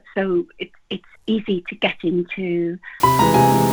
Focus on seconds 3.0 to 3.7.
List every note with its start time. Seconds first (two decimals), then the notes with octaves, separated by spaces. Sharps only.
3.03 C3 B5
3.19 E3 G#3 A#5
3.34 C3 G#5
3.50 E3 G#3